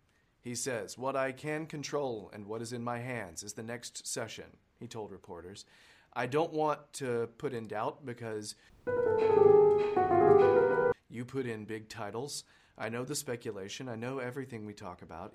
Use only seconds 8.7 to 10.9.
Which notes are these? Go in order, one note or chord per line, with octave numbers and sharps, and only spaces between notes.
B4
A#4
A4
A4
G#4
G4
G#4
F#4
F4
G#4
G4
B4
A#4
B4